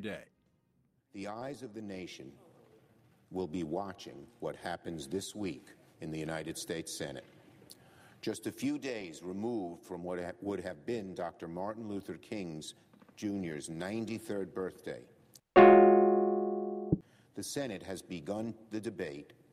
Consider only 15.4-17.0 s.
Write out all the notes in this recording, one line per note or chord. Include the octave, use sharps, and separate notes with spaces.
G#3 F4 F#4 C#5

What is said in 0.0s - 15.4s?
Day. The eyes of the nation will be watching what happens this week in the United States Senate. Just a few days removed from what would have been Dr. Martin Luther King's Jr.'s 93rd birthday,